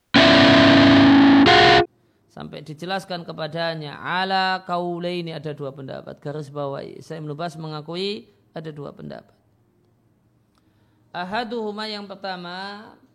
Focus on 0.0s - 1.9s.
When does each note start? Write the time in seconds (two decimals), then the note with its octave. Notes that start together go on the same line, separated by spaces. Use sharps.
0.16 B3 C#4 E4 F#4 D5 E5
1.46 F4 G#4 F5 F#5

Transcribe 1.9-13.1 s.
Sampai dijelaskan kepadanya ala kaule ini ada dua pendapat. Garis bawahi saya menubas mengakui ada dua pendapat. Ahaduhuma yang pertama